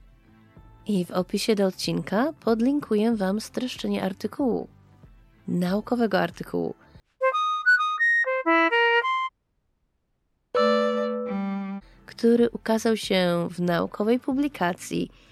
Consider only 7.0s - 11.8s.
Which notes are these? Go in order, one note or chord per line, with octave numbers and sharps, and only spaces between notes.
C5
D#6
F#6
D#6
A#6
C5
E4
A#4
C6
A3 B4 D5 E6
G3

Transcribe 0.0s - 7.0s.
I w opisie do odcinka podlinkuję Wam streszczenie artykułu, naukowego artykułu,